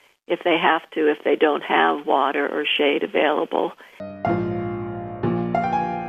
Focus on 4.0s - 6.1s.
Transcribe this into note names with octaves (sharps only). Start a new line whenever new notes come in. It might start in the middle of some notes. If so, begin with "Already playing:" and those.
Already playing: G2 D#5
A#1 G#2 F3 F5
A#1 A#2 F3
F5
G5
G#5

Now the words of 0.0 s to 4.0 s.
if they have to, if they don't have water or shade available.